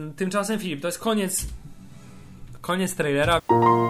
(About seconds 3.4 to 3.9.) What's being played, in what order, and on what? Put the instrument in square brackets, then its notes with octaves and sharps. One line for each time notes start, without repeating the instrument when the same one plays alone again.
[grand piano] A#2 [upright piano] A#5
[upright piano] A#5
C6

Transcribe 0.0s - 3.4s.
tymczasem Filip, to jest koniec koniec trailera.